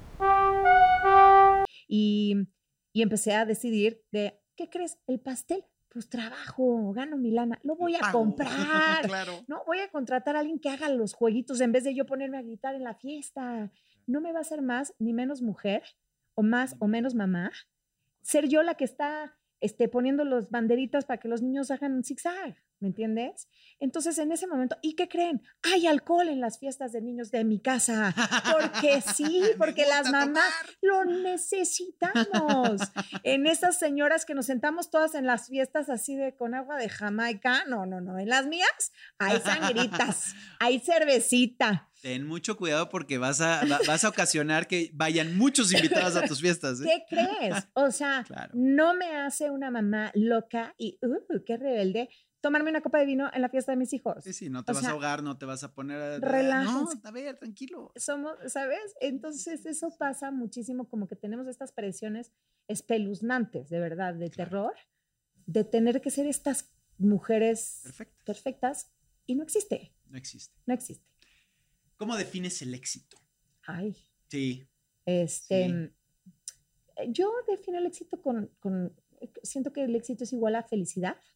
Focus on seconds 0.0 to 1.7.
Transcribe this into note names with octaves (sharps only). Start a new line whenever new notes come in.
G4
F#5
G4